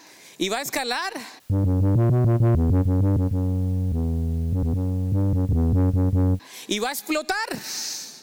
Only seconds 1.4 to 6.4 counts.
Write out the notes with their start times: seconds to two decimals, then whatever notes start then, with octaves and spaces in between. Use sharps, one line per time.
1.50 G2
1.64 F#2
1.80 G2
1.95 A#2
2.10 B2
2.25 A#2
2.40 A#2
2.55 E2
2.70 F#2
2.85 F#2
3.01 G2
3.16 F#2
3.31 F#2
3.92 E2
4.53 F#2
4.63 E2
4.73 F#2
5.12 G2
5.33 F#2
5.49 F#2
5.53 E2
5.73 F#2
5.94 F#2
6.13 F#2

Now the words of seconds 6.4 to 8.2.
y va a explotar.